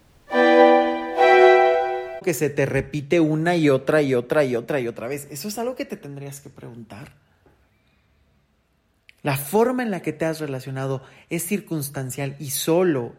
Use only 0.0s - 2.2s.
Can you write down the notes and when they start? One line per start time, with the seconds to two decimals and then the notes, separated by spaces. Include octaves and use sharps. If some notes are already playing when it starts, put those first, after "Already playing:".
0.30 B3 E4 B4 D5 G5
1.15 F#4 B4 E5 G5